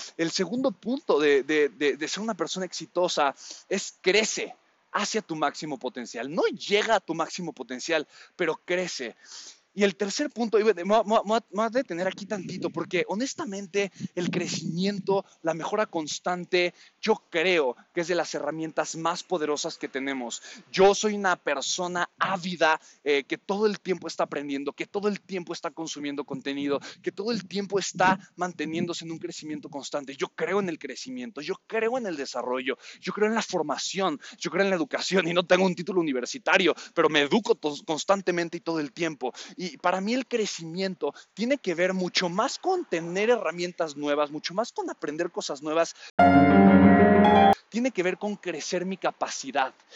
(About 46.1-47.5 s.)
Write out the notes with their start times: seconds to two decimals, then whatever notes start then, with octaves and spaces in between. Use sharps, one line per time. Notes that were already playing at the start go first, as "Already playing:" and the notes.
46.19 F#2 F5
46.34 D3
46.50 G3
46.67 F#2
46.82 G#2
46.99 G#3
47.15 G#3
47.24 G#5
47.31 G#3 G5